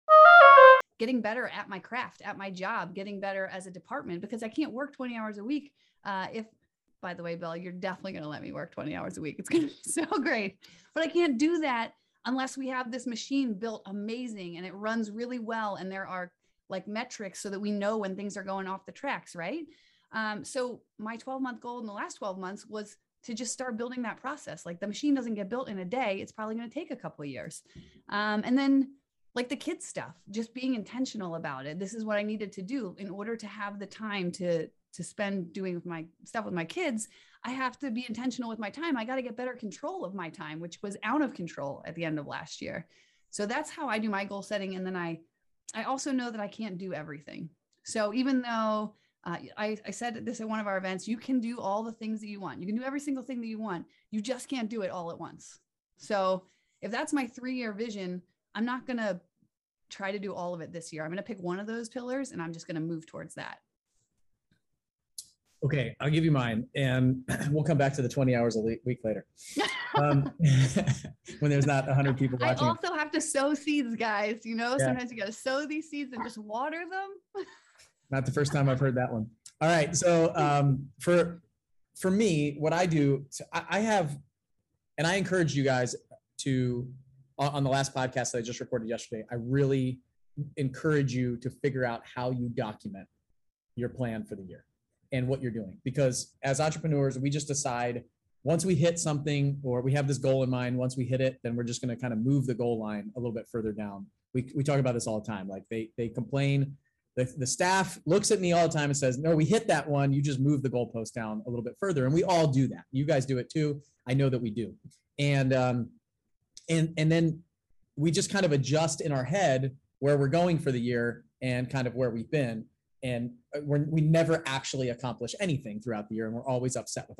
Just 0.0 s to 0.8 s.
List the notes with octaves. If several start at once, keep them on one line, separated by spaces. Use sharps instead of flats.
D#5
F5
C#5
C5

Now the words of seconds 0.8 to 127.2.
getting better at my craft, at my job, getting better as a department because I can't work 20 hours a week. Uh, if, by the way, Bill, you're definitely going to let me work 20 hours a week. It's going to be so great. But I can't do that unless we have this machine built amazing and it runs really well and there are like metrics so that we know when things are going off the tracks, right? Um, so my 12 month goal in the last 12 months was to just start building that process. Like the machine doesn't get built in a day; it's probably going to take a couple of years. Um, and then like the kids stuff, just being intentional about it. This is what I needed to do in order to have the time to to spend doing my stuff with my kids. I have to be intentional with my time. I got to get better control of my time, which was out of control at the end of last year. So that's how I do my goal setting. And then I I also know that I can't do everything. So even though uh, I, I said this at one of our events, you can do all the things that you want. You can do every single thing that you want. You just can't do it all at once. So if that's my three year vision, I'm not going to try to do all of it this year. I'm going to pick one of those pillars and I'm just going to move towards that. Okay, I'll give you mine, and we'll come back to the 20 hours a week later. Um, when there's not 100 people watching. I also to sow seeds, guys. You know, yeah. sometimes you got to sow these seeds and just water them. not the first time I've heard that one. All right, so um, for for me, what I do, I, I have, and I encourage you guys to on the last podcast that I just recorded yesterday, I really encourage you to figure out how you document your plan for the year and what you're doing. Because as entrepreneurs, we just decide once we hit something or we have this goal in mind, once we hit it, then we're just going to kind of move the goal line a little bit further down. We, we talk about this all the time. Like they, they complain, the, the staff looks at me all the time and says, no, we hit that one. You just move the goalpost down a little bit further. And we all do that. You guys do it too. I know that we do. And, um, and and then we just kind of adjust in our head where we're going for the year and kind of where we've been and we're, we never actually accomplish anything throughout the year and we're always upset with